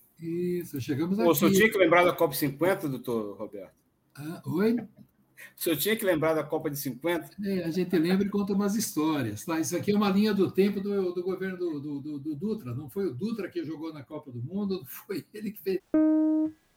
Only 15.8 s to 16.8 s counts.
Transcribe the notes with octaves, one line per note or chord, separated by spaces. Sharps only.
D#4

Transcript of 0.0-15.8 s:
Isso, chegamos Pô, aqui. O senhor tinha que lembrar da Copa de 50, doutor Roberto? Ah, oi? O senhor tinha que lembrar da Copa de 50? É, a gente lembra e conta umas histórias. Tá? Isso aqui é uma linha do tempo do, do governo do, do, do, Dutra. Não foi o Dutra que jogou na Copa do Mundo, não foi ele que fez